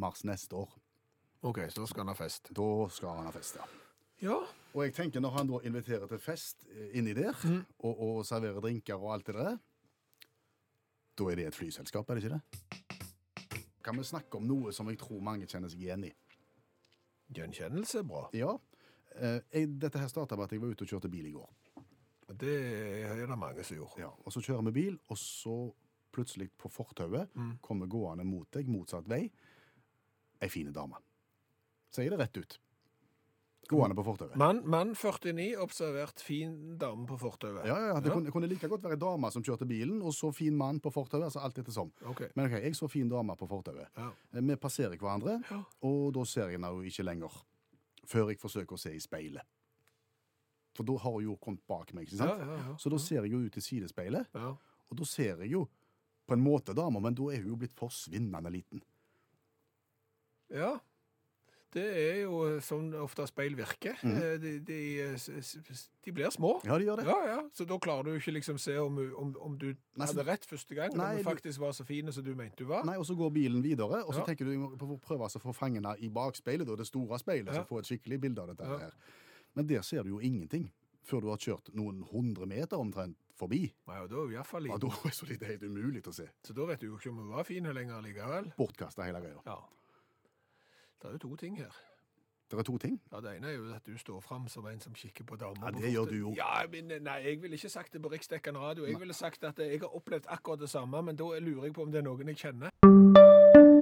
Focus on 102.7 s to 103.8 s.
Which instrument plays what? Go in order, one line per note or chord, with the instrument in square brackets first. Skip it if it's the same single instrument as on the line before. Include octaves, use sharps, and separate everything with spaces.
[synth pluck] G3
D5
D4